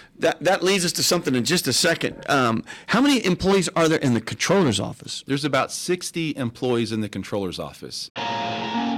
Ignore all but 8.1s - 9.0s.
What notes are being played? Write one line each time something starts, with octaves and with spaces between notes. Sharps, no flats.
A2 F4 G#4 C#5 F5 A#5
A2 A#5
A#3 C#4